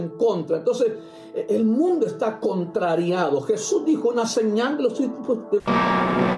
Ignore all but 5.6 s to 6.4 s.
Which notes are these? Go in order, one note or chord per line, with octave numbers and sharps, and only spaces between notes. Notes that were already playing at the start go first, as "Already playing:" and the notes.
B2 F#3 A3 A#3
B2 F#3 A3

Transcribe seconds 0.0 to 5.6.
en contra. Entonces, eh, el mundo está contrariado. Jesús dijo una señal de los, de